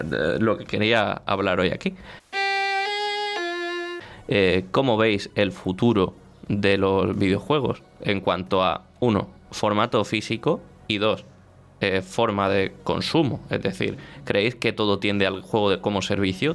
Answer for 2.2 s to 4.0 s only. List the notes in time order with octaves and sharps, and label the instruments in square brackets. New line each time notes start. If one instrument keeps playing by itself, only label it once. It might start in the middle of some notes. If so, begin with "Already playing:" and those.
[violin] G4
G#4
F4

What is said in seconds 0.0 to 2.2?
lo que quería hablar hoy aquí.